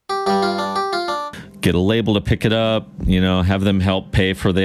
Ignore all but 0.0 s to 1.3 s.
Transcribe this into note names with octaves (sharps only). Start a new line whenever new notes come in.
G4
G2 G3 G4
F4
D4
G4
F4
D4